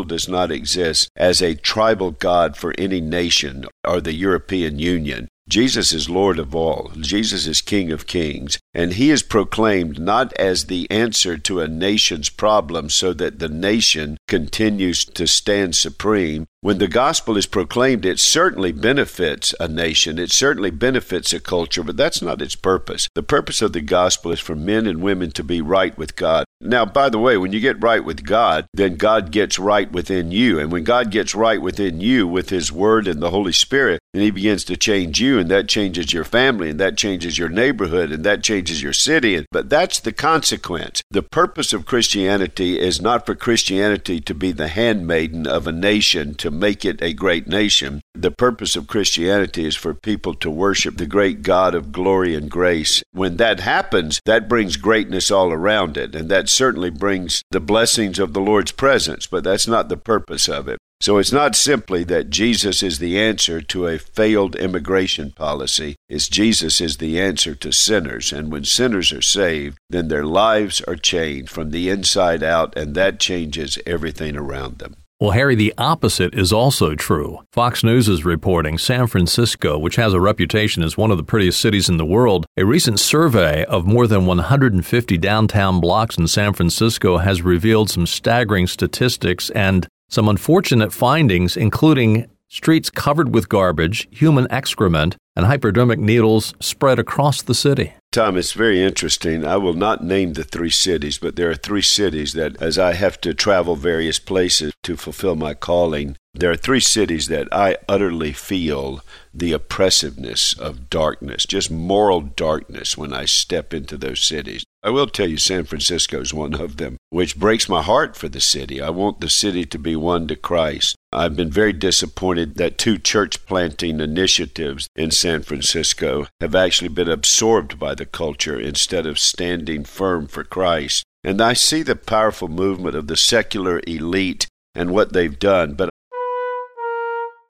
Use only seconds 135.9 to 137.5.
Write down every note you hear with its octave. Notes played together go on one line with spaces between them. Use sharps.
B4
A#4